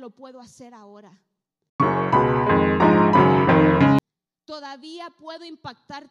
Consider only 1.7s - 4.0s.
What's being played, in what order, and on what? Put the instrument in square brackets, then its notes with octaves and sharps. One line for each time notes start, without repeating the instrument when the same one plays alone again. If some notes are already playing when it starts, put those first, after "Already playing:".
[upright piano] F#1 F#2 C#3 C#6
C#2 B2 G#3 B5
F2 D#3 G#3
A#1 G#2 F3 G#3 A#5
G#1 F#2 C#3 F#3 B5
F1 F2 D#3
C#3 G#3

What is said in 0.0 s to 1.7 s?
lo puedo hacer ahora.